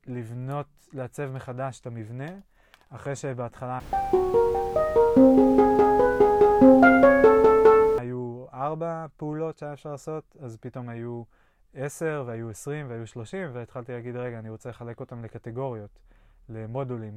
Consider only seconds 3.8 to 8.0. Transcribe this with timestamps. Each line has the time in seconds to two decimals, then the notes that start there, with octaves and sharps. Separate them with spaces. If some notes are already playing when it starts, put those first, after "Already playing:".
3.93 G5
4.13 F#4
4.34 A#4
4.55 G5
4.76 D#5
4.96 A#4
5.17 C4
5.38 G#4
5.58 G#4
5.79 G#4
5.99 B4
6.20 G#4
6.41 G#4
6.61 C4
6.83 F5
7.03 C#5
7.24 A4
7.44 A4
7.65 A4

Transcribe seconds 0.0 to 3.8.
לבנות, לעצב מחדש את המבנה. אחרי שבהתחלה